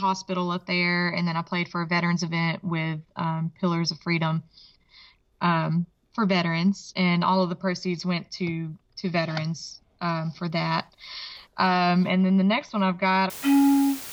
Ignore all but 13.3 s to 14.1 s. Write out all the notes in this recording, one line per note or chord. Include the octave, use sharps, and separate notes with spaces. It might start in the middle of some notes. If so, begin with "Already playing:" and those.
C#4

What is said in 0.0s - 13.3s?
hospital up there, and then I played for a veterans event with um, Pillars of Freedom um, for veterans, and all of the proceeds went to to veterans um, for that. Um, and then the next one I've got,